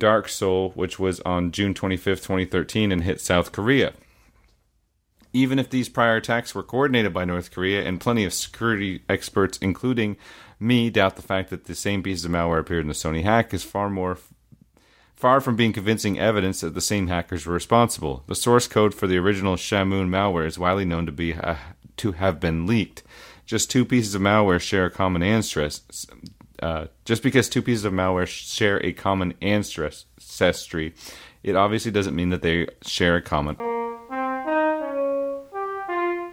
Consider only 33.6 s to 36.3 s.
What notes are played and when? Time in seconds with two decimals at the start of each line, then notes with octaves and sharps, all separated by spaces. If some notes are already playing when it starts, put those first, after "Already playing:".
Already playing: A#3
34.10 C4
34.45 D#4
34.81 C#4
35.53 G4
35.88 F4